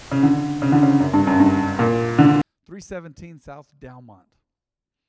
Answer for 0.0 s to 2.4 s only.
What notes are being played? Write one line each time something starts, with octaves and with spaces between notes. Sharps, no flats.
C#3
D3
C#3
D3
C#3
F#2
G2
F#2
G2
A#2
D3